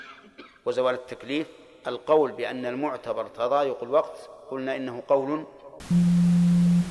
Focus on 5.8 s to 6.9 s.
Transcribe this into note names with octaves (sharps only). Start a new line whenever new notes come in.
F3